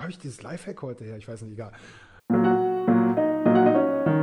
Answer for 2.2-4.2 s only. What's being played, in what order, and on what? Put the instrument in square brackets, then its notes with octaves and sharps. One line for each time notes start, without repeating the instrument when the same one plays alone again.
[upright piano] A#2 F#3
F#4 F#5
A#2 F#3
D#4 D#5
A#2 F#3 D#4 D#5
F#4 F#5
D#4 D#5
C#4 C#5
D#3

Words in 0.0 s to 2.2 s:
habe ich dieses Lifehack heute her? Ich weiß nicht, egal.